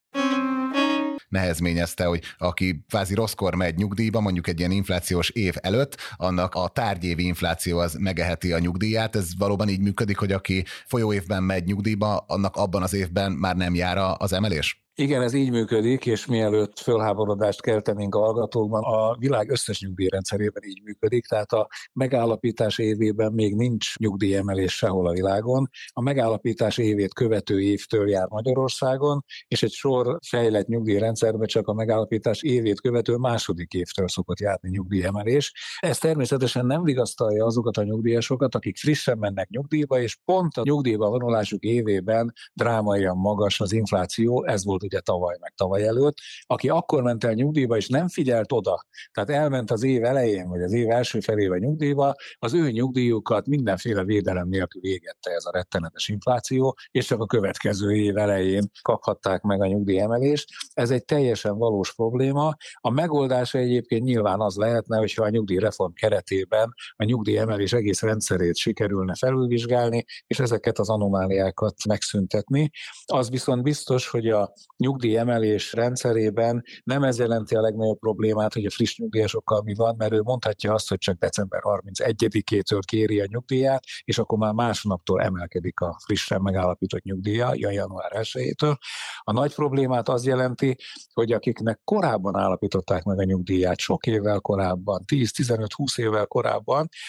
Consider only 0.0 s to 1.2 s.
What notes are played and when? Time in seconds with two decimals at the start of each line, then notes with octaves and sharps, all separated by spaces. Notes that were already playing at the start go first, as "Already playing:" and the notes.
0.15 C4 C#4
0.74 C#4 D#4